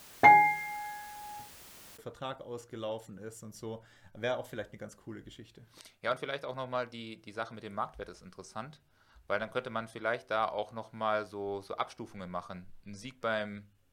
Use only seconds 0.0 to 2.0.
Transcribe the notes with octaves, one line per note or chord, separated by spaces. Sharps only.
G#5 C7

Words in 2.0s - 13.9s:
Vertrag ausgelaufen ist und so. Wäre auch vielleicht eine ganz coole Geschichte. Ja, und vielleicht auch nochmal die, die Sache mit dem Marktwert ist interessant, weil dann könnte man vielleicht da auch nochmal so, so Abstufungen machen. Ein Sieg beim,